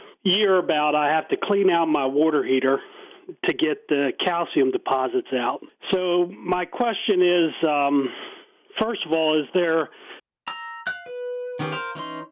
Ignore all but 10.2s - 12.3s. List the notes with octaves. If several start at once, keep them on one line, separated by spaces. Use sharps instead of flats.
A#5 E6
F5 F#6
B4
D#3 B3 C#4 G4 G#4
A#4 C5 F5
E3 C#4 D#4 C6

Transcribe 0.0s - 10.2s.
year, about I have to clean out my water heater to get the calcium deposits out. So my question is, um, first of all, is there